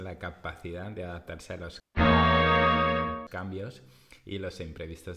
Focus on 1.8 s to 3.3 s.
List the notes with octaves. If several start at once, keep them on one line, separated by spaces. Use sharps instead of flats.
E2 A#3 D#4 C#5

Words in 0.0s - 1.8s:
la capacidad de adaptarse a los